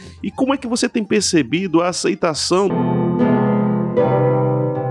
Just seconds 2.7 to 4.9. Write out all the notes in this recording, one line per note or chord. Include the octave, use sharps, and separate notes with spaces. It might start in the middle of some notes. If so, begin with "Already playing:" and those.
Already playing: E2 C3 F3 G#3 B3 A4
E2 C3 F3 G#3 B3
C3 D#3 G3 B4
C3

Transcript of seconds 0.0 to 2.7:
E como é que você tem percebido a aceitação